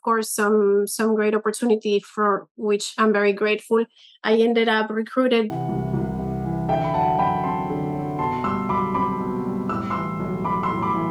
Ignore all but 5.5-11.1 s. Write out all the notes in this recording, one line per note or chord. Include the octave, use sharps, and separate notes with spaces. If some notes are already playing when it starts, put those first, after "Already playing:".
Already playing: C3 E3 F#5
C2
C2
C3
E3
D3 E5 G5
B5
F#3 F#5 A5
F#2 G5 B5
C4 A5 C6
D3
F#3
B2 A5 C6
G3 C6 E6
B1 B5 D6
C4 B5 D6
B2
G3
A2 E6
E3 C6 E6
B1
B1 B5 D6
C6 E6
A2
B5 D6
E3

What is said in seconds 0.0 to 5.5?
course some some great opportunity for which I'm very grateful. I ended up recruited